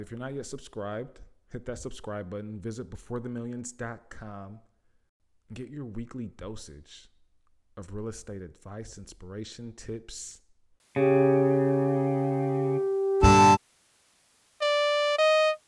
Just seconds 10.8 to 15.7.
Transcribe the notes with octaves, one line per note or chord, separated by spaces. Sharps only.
C#3 G4
G2 A#2 D3 A4
D5
D#5